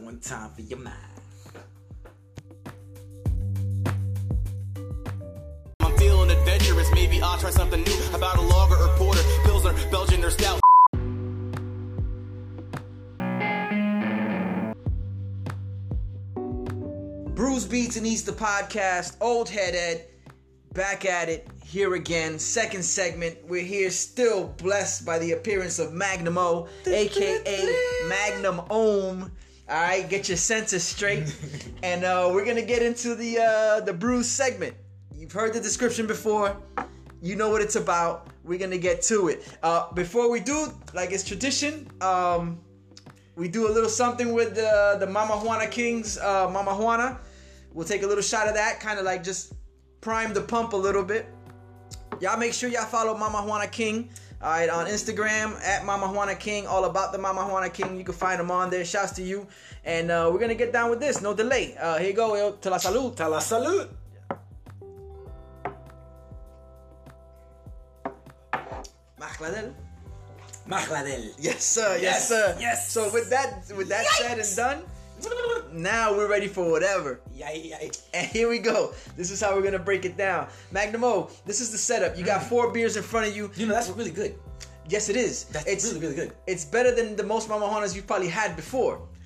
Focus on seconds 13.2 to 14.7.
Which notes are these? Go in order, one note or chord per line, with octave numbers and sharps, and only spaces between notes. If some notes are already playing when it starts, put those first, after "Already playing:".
Already playing: B2 F#3
G#4
G#3
A2
F#2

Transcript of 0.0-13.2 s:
One time for your mind. Maybe I'll try something new about a lager or porter, pilsner, Belgian or stout.